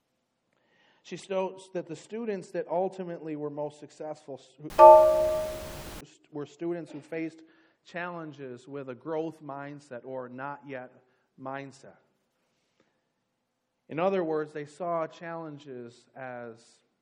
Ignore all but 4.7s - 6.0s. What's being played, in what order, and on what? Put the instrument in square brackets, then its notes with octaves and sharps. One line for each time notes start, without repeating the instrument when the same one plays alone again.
[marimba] F4 C#5 D#5 A5 D6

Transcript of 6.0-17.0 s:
were students who faced challenges with a growth mindset or not yet mindset. In other words, they saw challenges as